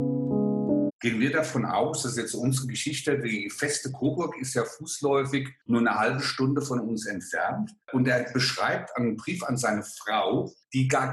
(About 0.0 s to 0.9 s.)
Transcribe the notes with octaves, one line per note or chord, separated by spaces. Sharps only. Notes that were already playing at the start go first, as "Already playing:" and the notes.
Already playing: C#3 B3
G#3
D4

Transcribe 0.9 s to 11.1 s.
gehen wir davon aus, dass jetzt unsere Geschichte, die feste Coburg ist ja fußläufig nur eine halbe Stunde von uns entfernt. Und er beschreibt einen Brief an seine Frau die gar